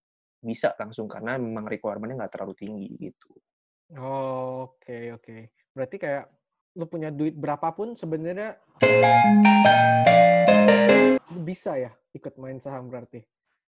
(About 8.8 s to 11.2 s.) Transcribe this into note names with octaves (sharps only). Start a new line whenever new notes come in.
A#2 G#4 C5
F5 G#5
G#3
G5 A#5
A#2 D#5 G5
F3 D5 F5
G#3 C5 D#5
A#4 D5
C4 G#4 C5